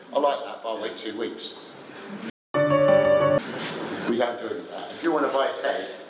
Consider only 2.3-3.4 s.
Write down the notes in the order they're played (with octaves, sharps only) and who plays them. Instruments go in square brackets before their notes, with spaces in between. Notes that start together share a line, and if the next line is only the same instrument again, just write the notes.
[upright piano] D3 D5
C#5
G3 D5
D5
D3 C#5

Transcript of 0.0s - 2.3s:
I like that, but I wait two weeks.